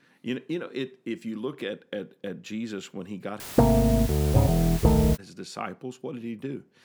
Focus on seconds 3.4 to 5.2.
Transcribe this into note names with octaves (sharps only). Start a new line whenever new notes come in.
G#1 C3 A3 A#3
D2
C2 G#2 C#3
E1 E2
D1 A#1 D#3 A3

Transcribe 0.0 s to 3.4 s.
You know, you know, it, if you look at, at at Jesus when he got